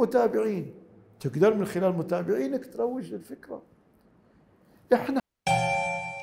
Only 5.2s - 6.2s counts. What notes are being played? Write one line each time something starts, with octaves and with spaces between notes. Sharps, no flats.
C#5 F5 G5 A5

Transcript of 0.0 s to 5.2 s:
متابعين؟ تقدر من خلال متابعينك تروج للفكره إحنا